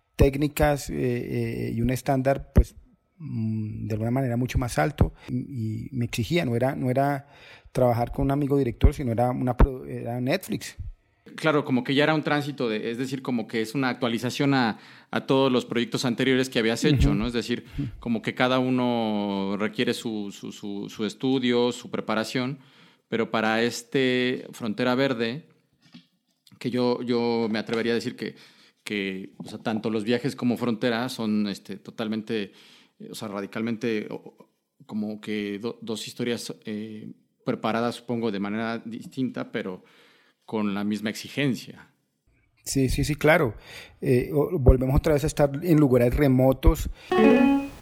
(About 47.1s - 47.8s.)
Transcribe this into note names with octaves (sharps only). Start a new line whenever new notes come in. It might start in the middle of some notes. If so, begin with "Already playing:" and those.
F#4
A3
C#4
B3
C#4